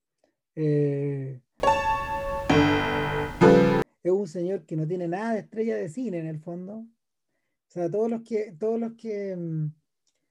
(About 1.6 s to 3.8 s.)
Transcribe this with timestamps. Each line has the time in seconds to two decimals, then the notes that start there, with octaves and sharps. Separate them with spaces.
1.63 C#5 A5
2.50 G1 D3
3.41 C#3 F3 G3 A4 B4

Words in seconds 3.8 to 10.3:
es un señor que no tiene nada de estrella de cine en el fondo. O sea, todos los que, todos los que, mm,